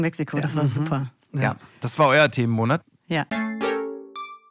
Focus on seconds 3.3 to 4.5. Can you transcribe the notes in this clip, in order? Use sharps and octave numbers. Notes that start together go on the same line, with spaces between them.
A3 C#4 A6 C7
C#4 G4 A4 A#4 C#5
D6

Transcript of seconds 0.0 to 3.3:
Mexiko. Das war mhm. super. Ja. ja, das war euer Themenmonat. Ja.